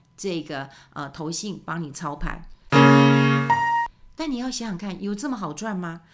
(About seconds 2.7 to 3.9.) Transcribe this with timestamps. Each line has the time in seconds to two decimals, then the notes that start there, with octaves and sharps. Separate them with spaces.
2.72 C#3 A#3 C#4
3.50 A#5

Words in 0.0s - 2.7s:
这个呃投信帮你操盘，